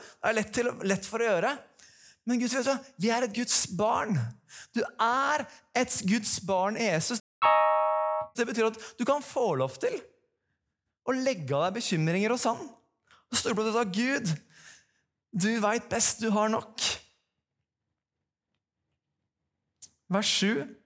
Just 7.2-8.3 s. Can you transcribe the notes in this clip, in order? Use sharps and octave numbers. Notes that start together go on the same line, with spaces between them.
D#5 G#5 A#5 C#6 E6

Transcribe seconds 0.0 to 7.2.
Det er lett, til, lett for å gjøre. Men Gud, vet du, vi er et Guds barn. Du er et Guds barn i Jesus.